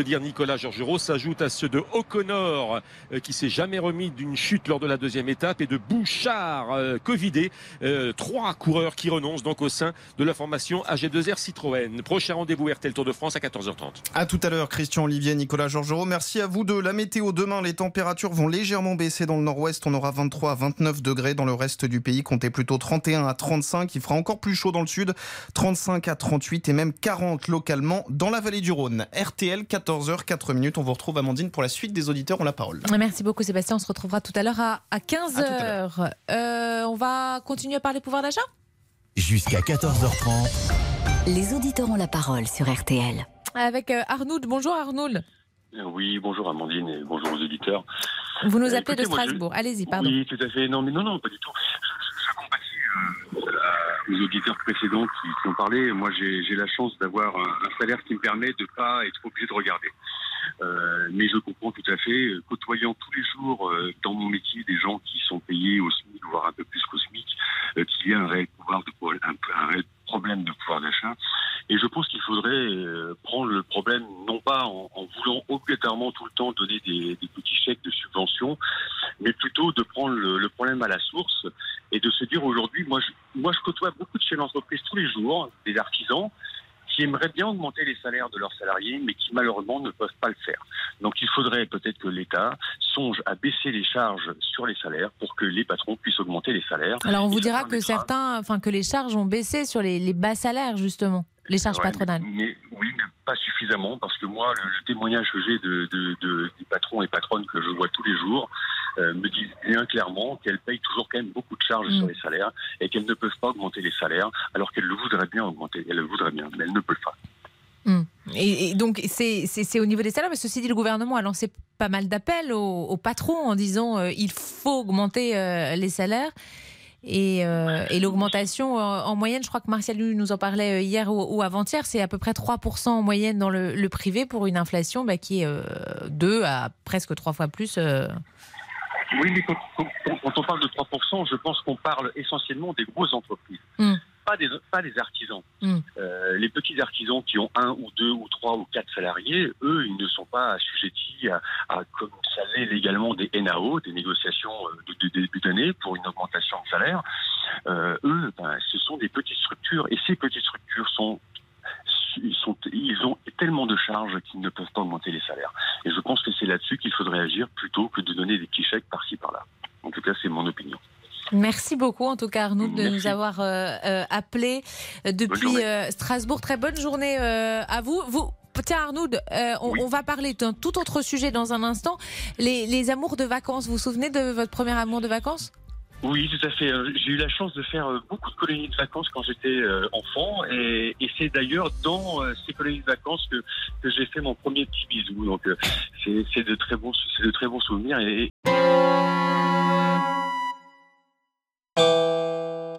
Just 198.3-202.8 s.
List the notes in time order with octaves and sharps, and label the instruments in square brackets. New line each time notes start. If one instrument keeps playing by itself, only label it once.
[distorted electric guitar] F3 [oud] C4 [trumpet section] C#4 [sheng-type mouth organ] B5
[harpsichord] E3 G5 C#6 D6